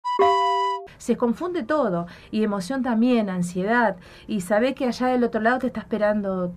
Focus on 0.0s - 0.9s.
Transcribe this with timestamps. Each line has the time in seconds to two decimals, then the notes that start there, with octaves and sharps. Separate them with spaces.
0.05 B5
0.19 G4 F5 B5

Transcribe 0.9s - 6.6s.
se confunde todo, y emoción también, ansiedad, y saber que allá del otro lado te está esperando,